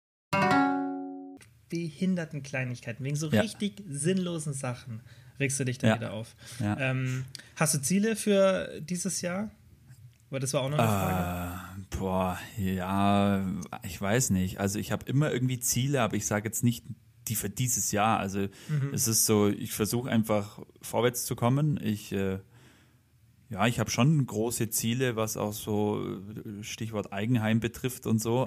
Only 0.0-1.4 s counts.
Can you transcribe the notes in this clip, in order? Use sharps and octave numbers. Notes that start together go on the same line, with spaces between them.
G3
F#4
C#4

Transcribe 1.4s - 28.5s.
ja. behinderten Kleinigkeiten, wegen so ja. richtig sinnlosen Sachen regst du dich dann wieder auf. Ähm, hast du Ziele für dieses Jahr? Weil das war auch noch eine Frage. Äh, boah, ja, ich weiß nicht. Also ich habe immer irgendwie Ziele, aber ich sage jetzt nicht die für dieses Jahr. Also mhm. es ist so, ich versuche einfach vorwärts zu kommen. Ich äh, ja, ich habe schon große Ziele, was auch so äh, Stichwort Eigenheim betrifft und so,